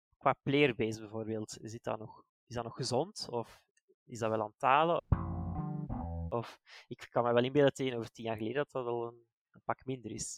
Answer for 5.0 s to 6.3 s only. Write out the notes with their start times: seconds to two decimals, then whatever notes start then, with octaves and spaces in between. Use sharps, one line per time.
5.12 A1 F2 C3 E3
5.57 D3 F3 G3
5.89 E1 A1 A2 B3
6.03 E2